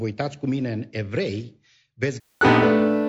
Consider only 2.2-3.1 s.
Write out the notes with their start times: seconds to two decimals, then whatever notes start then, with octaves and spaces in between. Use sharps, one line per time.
2.41 A#1 B3 D#4 G4 A4 F#6
2.61 A3 D4 B4